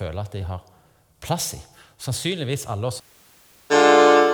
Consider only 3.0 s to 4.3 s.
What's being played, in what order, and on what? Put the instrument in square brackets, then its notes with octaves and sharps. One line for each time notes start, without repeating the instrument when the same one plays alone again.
[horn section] D3 G#3 D4 F4 A4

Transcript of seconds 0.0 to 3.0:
føle at de har plass i. Sannsynligvis alle oss